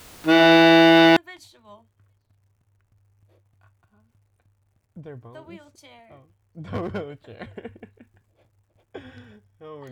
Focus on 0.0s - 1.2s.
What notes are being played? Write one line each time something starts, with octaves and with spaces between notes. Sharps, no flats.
E3